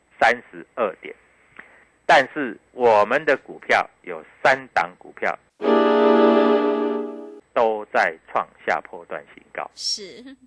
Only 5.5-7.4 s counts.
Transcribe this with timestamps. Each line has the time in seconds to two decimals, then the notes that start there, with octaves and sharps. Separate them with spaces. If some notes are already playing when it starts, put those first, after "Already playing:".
5.64 A#3 D4 E4 G4 G#4